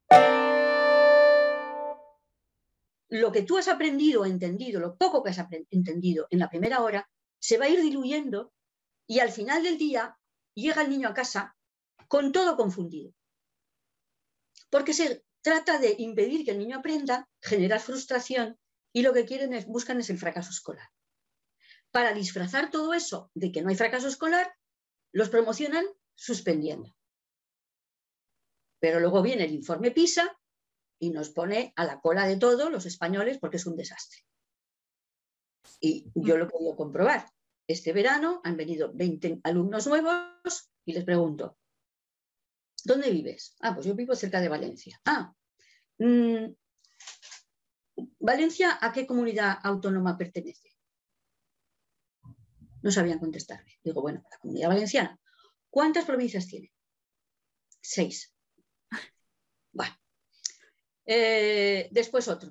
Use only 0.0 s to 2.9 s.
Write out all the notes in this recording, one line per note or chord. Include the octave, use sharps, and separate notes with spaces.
C4 D4 A#4 D5 F#5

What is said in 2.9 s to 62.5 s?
lo que tú has aprendido o entendido, lo poco que has entendido en la primera hora, se va a ir diluyendo y al final del día llega el niño a casa con todo confundido. Porque se trata de impedir que el niño aprenda, generar frustración y lo que quieren es, buscan es el fracaso escolar para disfrazar todo eso de que no hay fracaso escolar, los promocionan suspendiendo. Pero luego viene el informe PISA y nos pone a la cola de todos los españoles porque es un desastre. Y yo lo he podido comprobar. Este verano han venido 20 alumnos nuevos y les pregunto, ¿dónde vives? Ah, pues yo vivo cerca de Valencia. Ah, mm, ¿Valencia a qué comunidad autónoma pertenece? No sabían contestarme. Digo, bueno, la comunidad valenciana, ¿cuántas provincias tiene? Seis. Bueno. Eh, después otro.